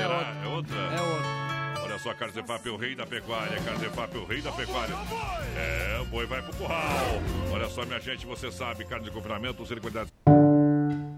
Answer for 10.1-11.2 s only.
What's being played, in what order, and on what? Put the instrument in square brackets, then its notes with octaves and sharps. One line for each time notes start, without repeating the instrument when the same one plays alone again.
[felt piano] D3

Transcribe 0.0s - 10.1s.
Será? outra. É outra? É outra. Só, Carzefap, o rei da pecuária. Carzefap, o rei da pecuária. É, o boi vai pro curral. Olha só, minha gente, você sabe, carne de confinamento, ser qualidade